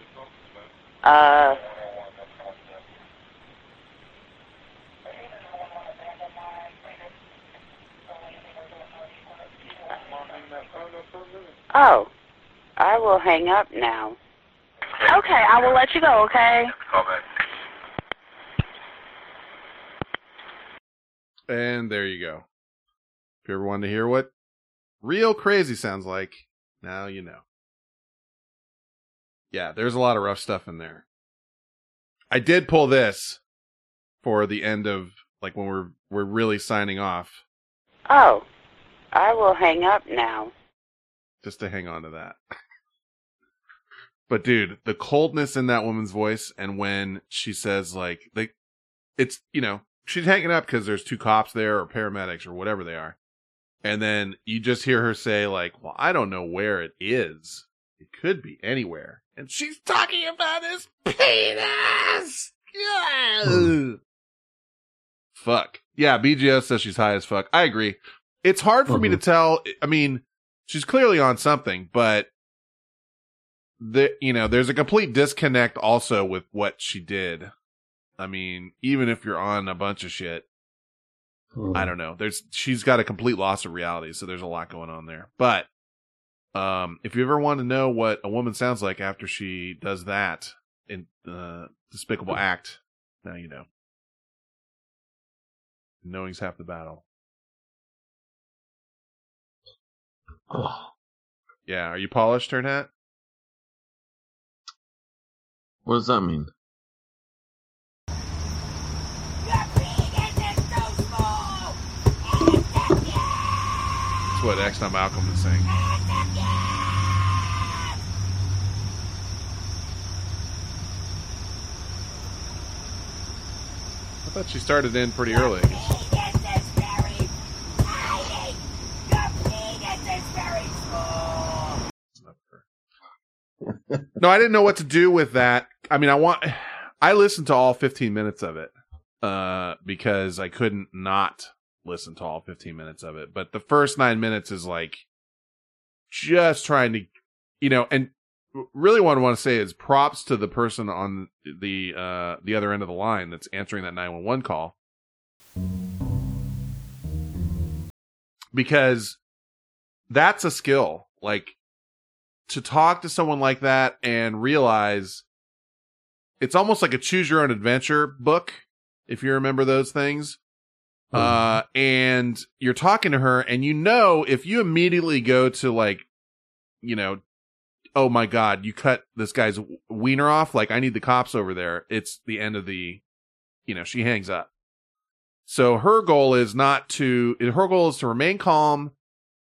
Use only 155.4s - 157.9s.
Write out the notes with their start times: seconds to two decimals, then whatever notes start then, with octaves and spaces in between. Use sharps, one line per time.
155.56 F#2
156.00 G#1 G2 C3
157.04 D#2
157.33 D#1 F2
157.49 D#2